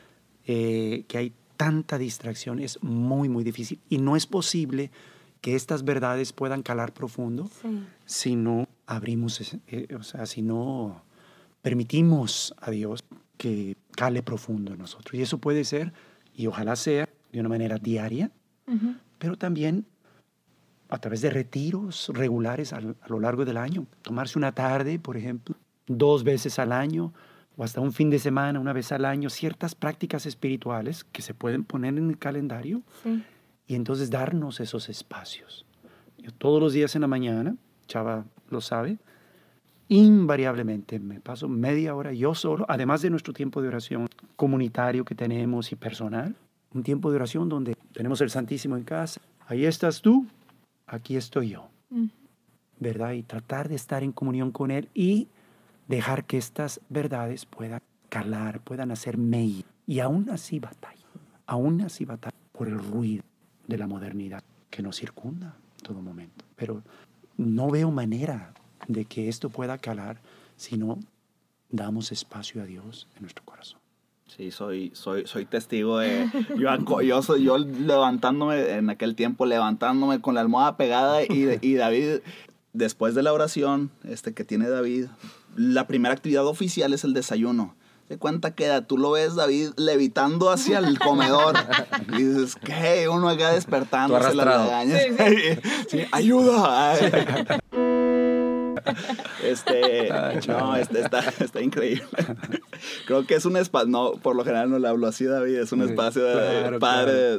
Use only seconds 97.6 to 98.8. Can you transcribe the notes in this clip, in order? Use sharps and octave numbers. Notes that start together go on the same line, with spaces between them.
B3 E4